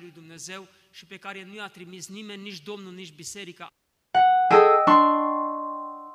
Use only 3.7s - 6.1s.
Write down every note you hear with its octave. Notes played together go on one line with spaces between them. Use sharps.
F#5
G#4 A4 D#5 G5 E6
D4 C6 C#6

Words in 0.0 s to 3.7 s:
lui Dumnezeu și pe care nu i-a trimis nimeni, nici Domnul, nici biserica,